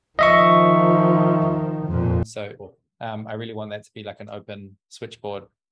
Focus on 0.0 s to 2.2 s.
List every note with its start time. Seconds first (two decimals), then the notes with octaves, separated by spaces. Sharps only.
0.19 D#3 F3 D#5 E5 C#6
1.87 F2 A#2